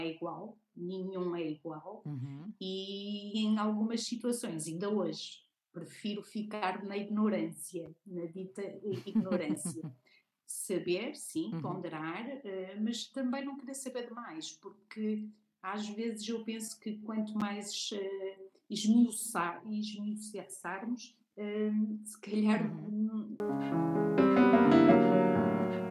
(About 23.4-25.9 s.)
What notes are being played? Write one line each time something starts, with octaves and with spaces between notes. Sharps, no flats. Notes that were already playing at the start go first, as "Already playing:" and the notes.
Already playing: G#3 D4
C#3
E3
G#3
G3 C4
B3
G3
A#3
D3
E4
F#3 A#3
F#3
A2
F#3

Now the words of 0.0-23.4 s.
é igual, nenhum é igual. Uhum. E em algumas situações, ainda hoje, prefiro ficar na ignorância, na dita ignorância. saber, sim, uhum. ponderar, uh, mas também não querer saber demais, porque às vezes eu penso que quanto mais uh, esmiuçar, esmiuçarmos, uh, se calhar uhum.